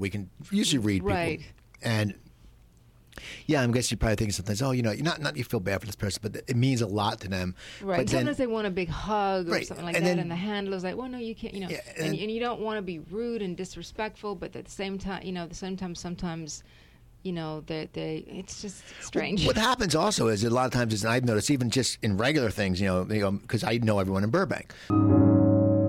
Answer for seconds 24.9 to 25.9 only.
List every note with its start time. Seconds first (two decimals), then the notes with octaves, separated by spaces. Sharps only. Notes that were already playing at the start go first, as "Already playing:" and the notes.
Already playing: G#2 F#3 C#4 D#6
25.09 G#2 F#3 C#4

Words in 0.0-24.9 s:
We can usually read people, Right. and yeah, I guess you probably think sometimes, oh, you know, you not not you feel bad for this person, but it means a lot to them. Right. But And then, sometimes they want a big hug or Right. something like And that, then- and the handler's like, "Well, no, you can't," you know. Yeah, and, and- and you don't want to be rude and disrespectful, but at the same time, you know, at the same time, sometimes, you know, they they it's just strange. What happens also is a lot of times is, I've noticed even just in regular things, you know, because I know everyone in Burbank.